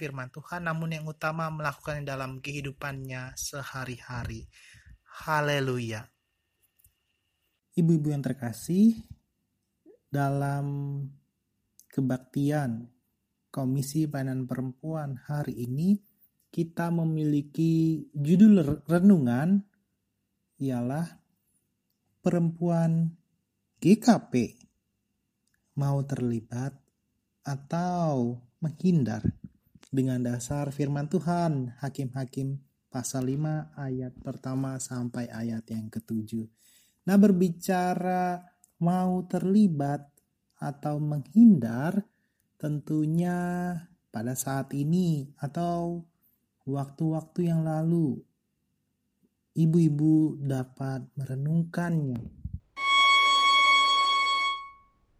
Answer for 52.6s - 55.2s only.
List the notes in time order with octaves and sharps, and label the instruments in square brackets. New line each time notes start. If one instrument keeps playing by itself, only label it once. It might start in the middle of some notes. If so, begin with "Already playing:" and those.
[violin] C#6 C#7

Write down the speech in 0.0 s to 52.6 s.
firman Tuhan, namun yang utama melakukannya dalam kehidupannya sehari-hari. Haleluya. Ibu-ibu yang terkasih, dalam kebaktian Komisi Pelayanan Perempuan hari ini, kita memiliki judul renungan ialah perempuan GKP mau terlibat atau menghindar dengan dasar firman Tuhan Hakim-Hakim pasal 5 ayat pertama sampai ayat yang ketujuh. Nah berbicara mau terlibat atau menghindar tentunya pada saat ini atau waktu-waktu yang lalu, ibu-ibu dapat merenungkannya